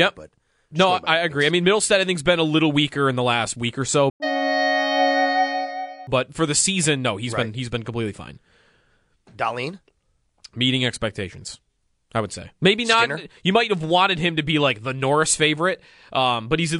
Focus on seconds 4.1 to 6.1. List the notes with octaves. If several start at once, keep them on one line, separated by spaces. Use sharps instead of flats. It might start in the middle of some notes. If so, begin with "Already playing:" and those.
C#4 D#5 F#5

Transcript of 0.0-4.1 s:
Yep. But No, I agree. I mean, Mittelstadt I think's been a little weaker in the last week or so,